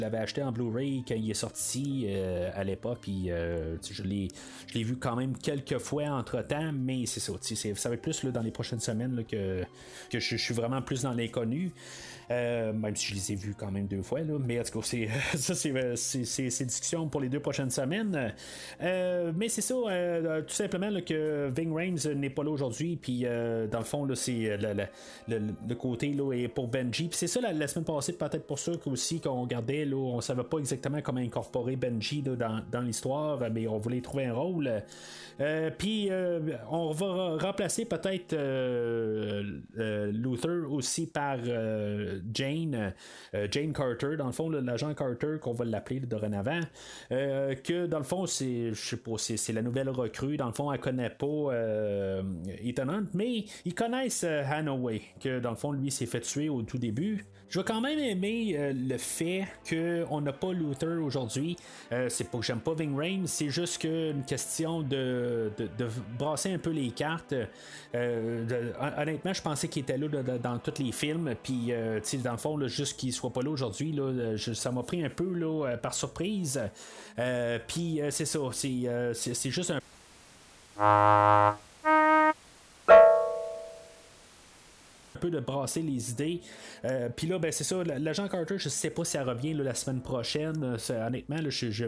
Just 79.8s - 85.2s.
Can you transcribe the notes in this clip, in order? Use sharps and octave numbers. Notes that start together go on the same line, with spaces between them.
G#2
D#4
A#4 B4 D5 E5 A5 C#6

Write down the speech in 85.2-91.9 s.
peu de brasser les idées. puis là, ben, c'est ça, l'agent Carter, je sais pas si elle revient la semaine prochaine. honnêtement, j'ai